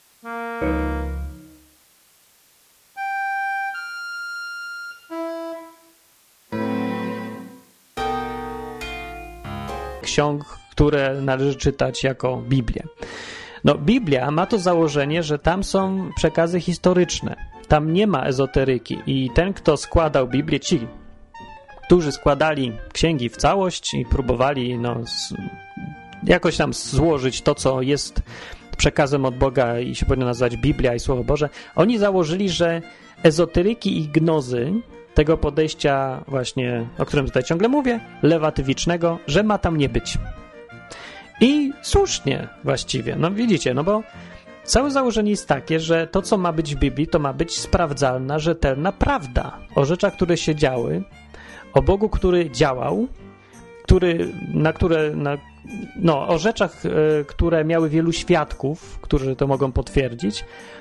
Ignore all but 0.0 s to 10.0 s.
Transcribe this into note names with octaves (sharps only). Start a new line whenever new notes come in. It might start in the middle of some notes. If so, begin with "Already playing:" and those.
A#3
C#2 F3 D#4 B4 C#5
G5
F6
E4
A2 F#3 C4 B4
A1 B2 D#4 F#4 A4 A#4 D#5 G5
A1 F4
C#2 G2
C2 G3 F#4 G#4 C5 G5 C6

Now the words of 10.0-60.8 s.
ksiąg, które należy czytać jako Biblię. No, Biblia ma to założenie, że tam są przekazy historyczne. Tam nie ma ezoteryki i ten, kto składał Biblię, ci, którzy składali księgi w całość i próbowali no, jakoś tam złożyć to, co jest przekazem od Boga i się powinno nazywać Biblia i Słowo Boże, oni założyli, że ezoteryki i gnozy tego podejścia właśnie, o którym tutaj ciągle mówię, lewatywicznego, że ma tam nie być. I słusznie właściwie, no widzicie, no bo całe założenie jest takie, że to, co ma być w Biblii, to ma być sprawdzalna, rzetelna prawda o rzeczach, które się działy, o Bogu, który działał, który, na które, na, no, o rzeczach, y, które miały wielu świadków, którzy to mogą potwierdzić,